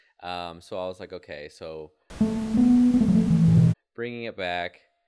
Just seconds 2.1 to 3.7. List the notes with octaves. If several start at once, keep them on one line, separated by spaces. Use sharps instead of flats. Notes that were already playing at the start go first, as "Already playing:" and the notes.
A3
B3
B3
A3
F#3
A3
E3
A2
B2